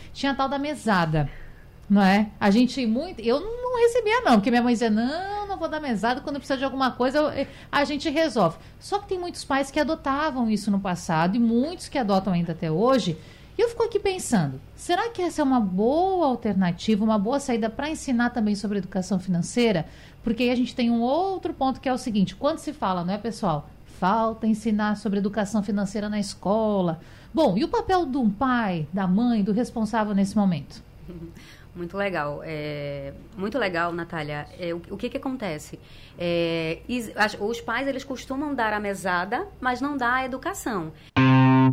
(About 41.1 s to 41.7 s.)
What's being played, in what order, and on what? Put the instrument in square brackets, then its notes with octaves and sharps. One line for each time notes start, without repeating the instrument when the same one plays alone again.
[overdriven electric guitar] C3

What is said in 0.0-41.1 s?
tinha a tal da mesada não é? A gente muito. Eu não recebia, não, porque minha mãe dizia: não vou dar mesada, quando precisa de alguma coisa, eh, a gente resolve. Só que tem muitos pais que adotavam isso no passado e muitos que adotam ainda até hoje. E eu fico aqui pensando: será que essa é uma boa alternativa, uma boa saída para ensinar também sobre educação financeira? Porque aí a gente tem um outro ponto que é o seguinte: quando se fala, não é, pessoal? Falta ensinar sobre educação financeira na escola. Bom, e o papel um pai, da mãe, do responsável nesse momento? Muito legal. É, muito legal, Natália. É, o, o, que que acontece? É, os pais, eles costumam dar a mesada, mas não dá a educação.